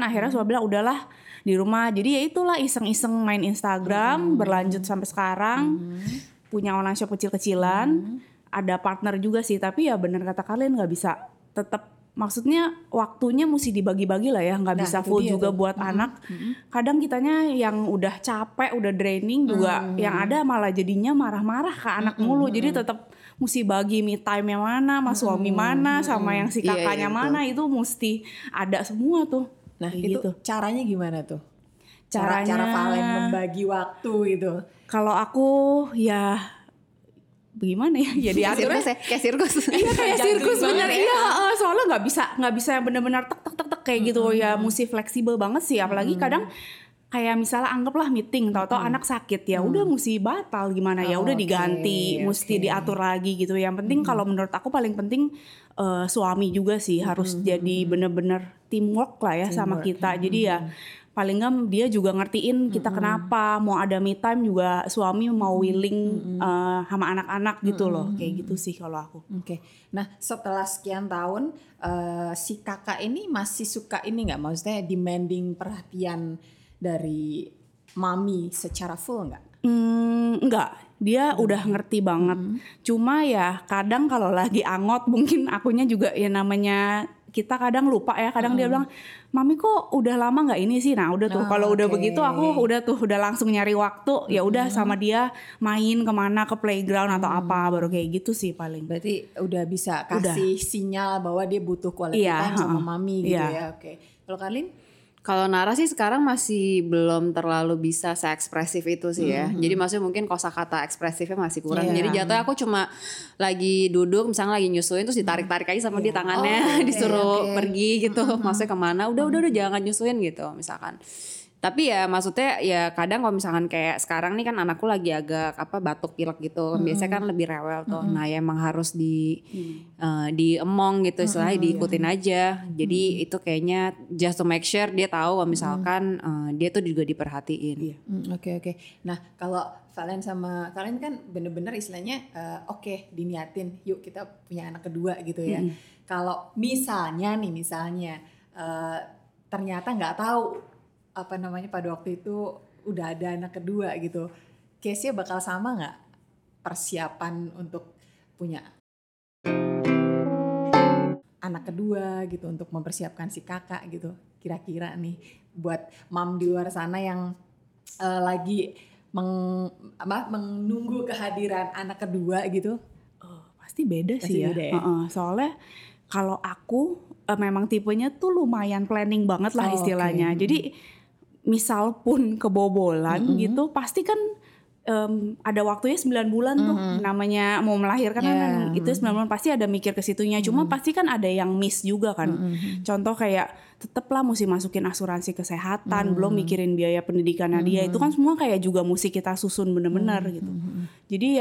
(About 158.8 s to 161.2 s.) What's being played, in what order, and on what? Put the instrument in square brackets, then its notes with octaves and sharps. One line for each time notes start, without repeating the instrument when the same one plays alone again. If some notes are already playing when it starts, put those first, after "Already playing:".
[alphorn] C3 [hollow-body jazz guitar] F3 D#4
[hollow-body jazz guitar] E3 C4
[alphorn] C#4
[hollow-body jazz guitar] D3 F#3 C4 [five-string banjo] A4 C5